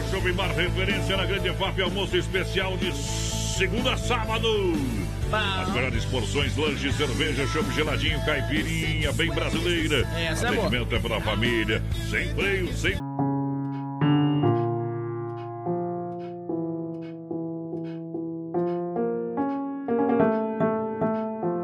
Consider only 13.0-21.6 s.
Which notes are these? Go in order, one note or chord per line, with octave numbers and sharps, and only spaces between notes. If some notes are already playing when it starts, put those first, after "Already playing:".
Already playing: C#3
C#3
D3
A#2
F3
E3
E3
E3
E3
F3
A#3
C#4
A#3
C#4
A#3
A3
A3
A3
F3